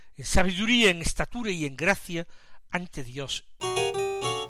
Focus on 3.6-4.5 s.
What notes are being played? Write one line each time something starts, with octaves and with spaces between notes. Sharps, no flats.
D#4 F#4 C6
G4 A#4 D#5 F5 F#5 G#5
G4 D#5
C#4 D4 F#4 A4 C#5 F5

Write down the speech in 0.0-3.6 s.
en sabiduría, en estatura y en gracia ante Dios